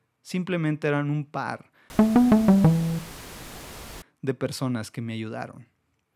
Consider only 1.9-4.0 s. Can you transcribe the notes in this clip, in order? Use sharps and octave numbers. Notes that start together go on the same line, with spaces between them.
A3
B3
A3
G3
E3